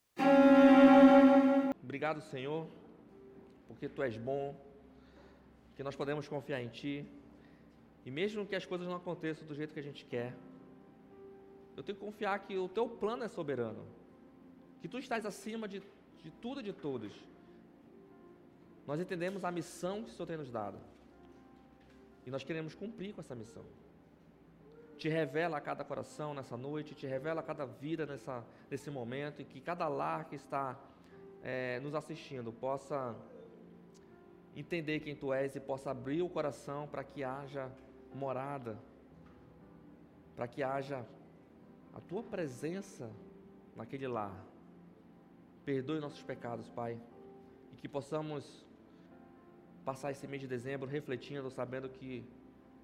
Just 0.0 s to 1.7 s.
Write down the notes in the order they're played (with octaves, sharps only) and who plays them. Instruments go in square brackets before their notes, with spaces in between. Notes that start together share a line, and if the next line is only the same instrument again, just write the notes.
[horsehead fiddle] C4 C#4